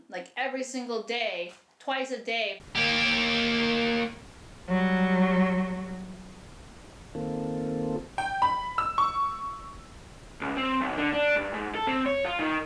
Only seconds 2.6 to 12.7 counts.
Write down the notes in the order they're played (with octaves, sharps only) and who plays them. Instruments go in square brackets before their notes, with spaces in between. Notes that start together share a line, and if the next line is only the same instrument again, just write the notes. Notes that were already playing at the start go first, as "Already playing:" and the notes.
[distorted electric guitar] A#3 G4
[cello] F#3 G3
[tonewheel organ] D#3 A#3 C4 F4 A4
[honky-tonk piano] G5
B5
E6
C#6
[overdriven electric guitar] C#2
C4
B1
D3
D4
G2
G#2
A4
C4
C#5
F4
D#3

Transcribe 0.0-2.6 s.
like every single day, twice a day